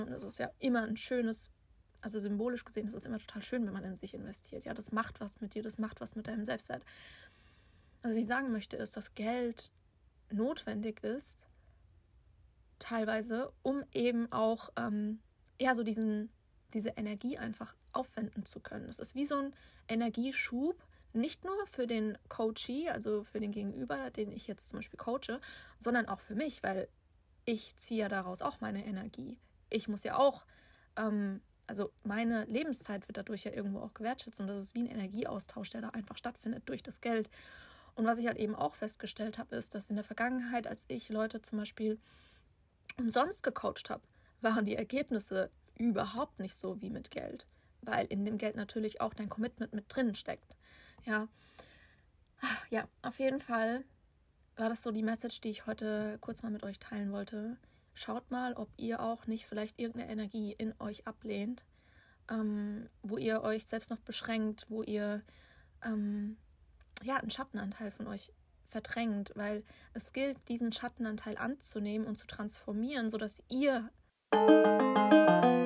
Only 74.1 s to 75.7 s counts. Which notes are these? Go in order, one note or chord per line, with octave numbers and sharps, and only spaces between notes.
G#3 A4
D#4
G#3
C4
G#3
D#4
F3
B3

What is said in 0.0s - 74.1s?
Und es ist ja immer ein schönes, also symbolisch gesehen, es ist immer total schön, wenn man in sich investiert. Ja, das macht was mit dir, das macht was mit deinem Selbstwert. Was ich sagen möchte, ist, dass Geld notwendig ist, teilweise, um eben auch ähm, ja so diesen diese Energie einfach aufwenden zu können. Es ist wie so ein Energieschub, nicht nur für den Coachee, also für den Gegenüber, den ich jetzt zum Beispiel coache, sondern auch für mich, weil ich ziehe ja daraus auch meine Energie. Ich muss ja auch, ähm, also meine Lebenszeit wird dadurch ja irgendwo auch gewertschätzt und das ist wie ein Energieaustausch, der da einfach stattfindet durch das Geld. Und was ich halt eben auch festgestellt habe, ist, dass in der Vergangenheit, als ich Leute zum Beispiel umsonst gecoacht habe, waren die Ergebnisse überhaupt nicht so wie mit Geld, weil in dem Geld natürlich auch dein Commitment mit drin steckt. Ja. Ja, auf jeden Fall war das so die Message, die ich heute kurz mal mit euch teilen wollte. Schaut mal, ob ihr auch nicht vielleicht irgendeine Energie in euch ablehnt, ähm, wo ihr euch selbst noch beschränkt, wo ihr ähm, ja einen Schattenanteil von euch verdrängt, weil es gilt, diesen Schattenanteil anzunehmen und zu transformieren, sodass ihr